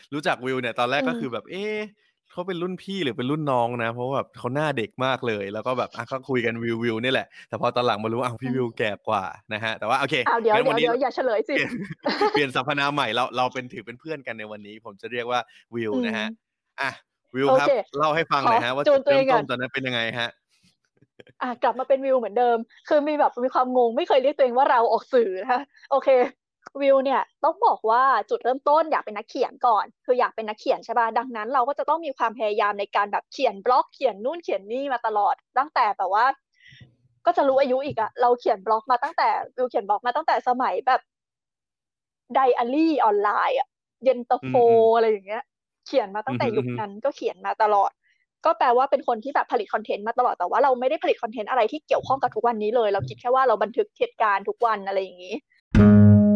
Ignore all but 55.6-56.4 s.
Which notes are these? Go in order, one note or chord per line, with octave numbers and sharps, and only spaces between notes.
A2
G#2 G#3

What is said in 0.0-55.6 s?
รู้จักวิวเนี่ยตอนแรกก็คือแบบ เอ๊เขาเป็นรุ่นพี่หรือเป็นรุ่นน้องนะ เพราะแบบเขาหน้าเด็กมากเลย แล้วก็แบบอะก็คุยกันวิววิวนี่แหละ แต่พอตอนหลังมารู้อ้าวพี่วิวแก่กว่านะฮะแต่ว่าโอเคเดี๋ยวเดี๋ยวเดี๋ยวอย่าเฉลยสิเปลี่ยนสรรพนามใหม่เราเราเป็นถือเป็นเพื่อนกันในวันนี้ ผมจะเรียกว่าวิวนะฮะอะวิวครับเล่าให้ฟังหน่อยฮะว่าจุดเริ่มต้นตอนนั้นเป็นยังไงฮะอะกลับมาเป็นวิวเหมือนเดิมคือมีแบบมีความงงไม่เคยเรียกตัวเองว่าเราออกสื่อนะคะโอเควิวเนี่ยต้องบอกว่าจุดเริ่มต้นอยากเป็นนักเขียนก่อน คืออยากเป็นนักเขียนใช่ป่ะดังนั้น เราก็จะต้องมีความพยายามในการแบบเขียนบล็อกเขียนนู่นเขียนนี่มาตลอด ตั้งแต่แบบว่าก็จะรู้อายุอีกอะเราเขียนบล็อกมาตั้งแต่วิวเขียนบล็อกมาตั้งแต่สมัยแบบไดอารี่ออนไลน์อะเย็นตาโฟอะไรอย่างเงี้ยเขียนมาตั้งแต่ยุคนั้นก็เขียนมาตลอด ก็แปลว่าเป็นคนที่แบบผลิต content มาตลอดแต่ว่าเราไม่ได้ผลิต content อะไรที่เกี่ยวข้องกับทุกวันนี้เลย เราคิดแค่ว่าเราบันทึกเหตุการณ์ทุกวันอะไรอย่างนี้